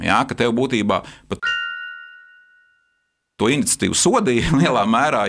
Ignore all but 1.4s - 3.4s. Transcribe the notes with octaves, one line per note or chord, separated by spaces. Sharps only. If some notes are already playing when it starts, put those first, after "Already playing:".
F6 F#6 A#6 F7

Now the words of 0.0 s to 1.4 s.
jā, ka tev būtībā par